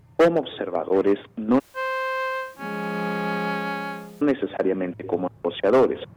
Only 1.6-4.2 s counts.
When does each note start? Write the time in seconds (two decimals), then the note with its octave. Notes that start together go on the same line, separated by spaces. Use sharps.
1.76 C5
2.59 F3 G#3 C#4